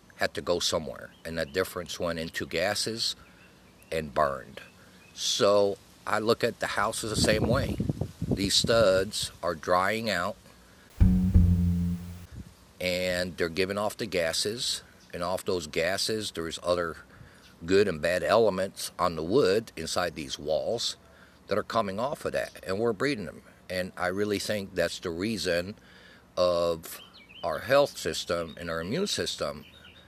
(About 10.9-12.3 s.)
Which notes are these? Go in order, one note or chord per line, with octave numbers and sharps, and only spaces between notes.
F#2
F2